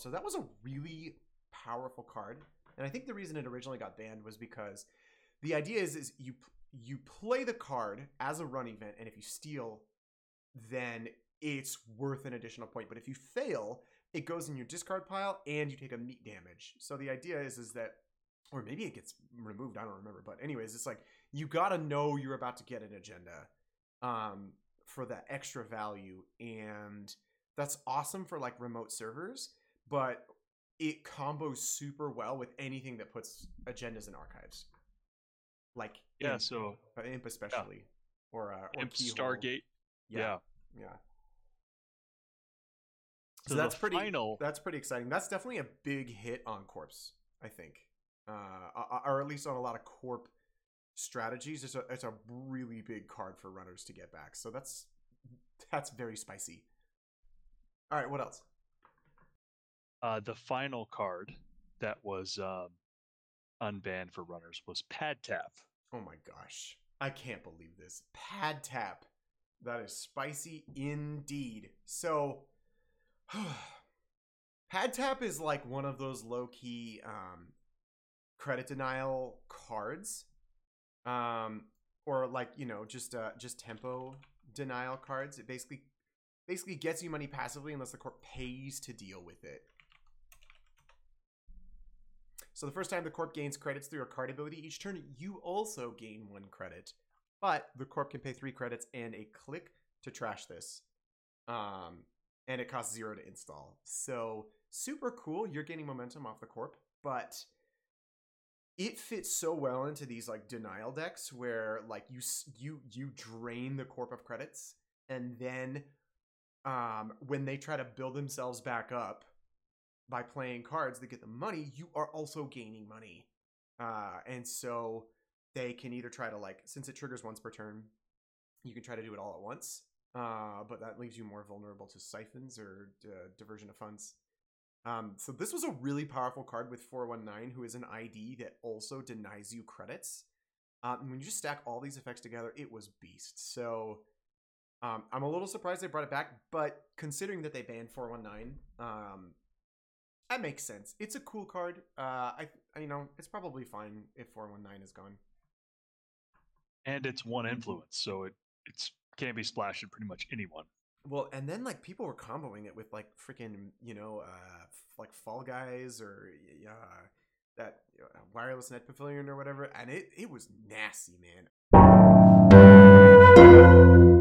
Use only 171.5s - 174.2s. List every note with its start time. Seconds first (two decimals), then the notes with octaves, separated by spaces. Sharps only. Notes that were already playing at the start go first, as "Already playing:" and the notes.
171.73 F#2 A2 D#3
172.51 G2 B4
173.36 F2 F4